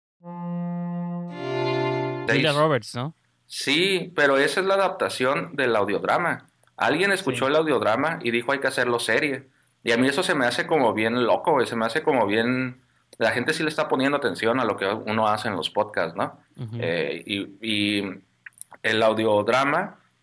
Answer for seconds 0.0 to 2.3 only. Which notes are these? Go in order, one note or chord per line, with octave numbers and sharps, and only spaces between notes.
F3
C3 D4 F4